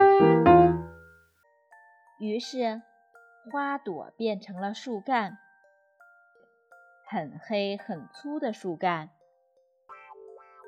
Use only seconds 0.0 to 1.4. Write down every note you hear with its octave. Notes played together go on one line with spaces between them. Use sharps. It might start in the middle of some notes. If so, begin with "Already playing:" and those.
Already playing: G4
E3 A#3
E2 F4